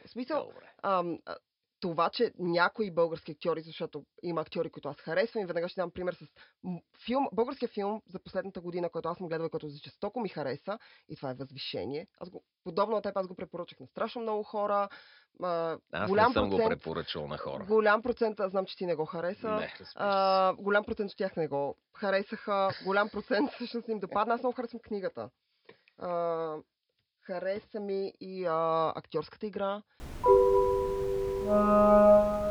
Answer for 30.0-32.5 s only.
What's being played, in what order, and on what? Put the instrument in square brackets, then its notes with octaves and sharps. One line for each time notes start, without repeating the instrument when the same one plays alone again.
[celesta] G4 B4 B5
[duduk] G#3